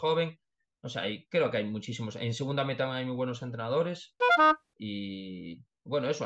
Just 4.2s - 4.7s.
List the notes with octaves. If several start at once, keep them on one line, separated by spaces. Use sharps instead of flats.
B4
F5
D#4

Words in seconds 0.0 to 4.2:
joven. O sea, creo que hay muchísimos. En segunda meta hay muy buenos entrenadores